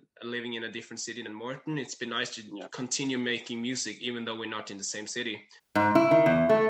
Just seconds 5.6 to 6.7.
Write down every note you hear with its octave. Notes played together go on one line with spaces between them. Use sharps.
G#2
E4
D#3
E2
A3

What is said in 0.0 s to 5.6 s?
living in a different city than Morten, it's been nice to continue making music even though we're not in the same city.